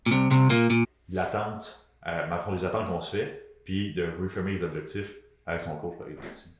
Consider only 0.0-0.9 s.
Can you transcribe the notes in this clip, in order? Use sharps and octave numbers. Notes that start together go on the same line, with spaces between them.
A#2
C2 C3
C2 C3
A#2 A#3
A#2